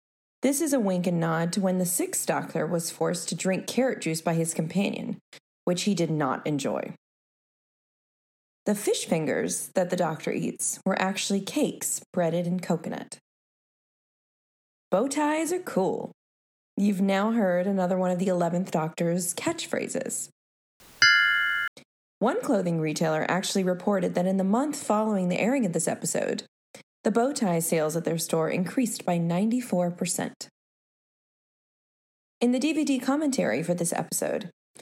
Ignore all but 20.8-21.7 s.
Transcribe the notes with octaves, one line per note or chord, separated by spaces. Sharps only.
F6 F#6 G#6 A6 C7 F#7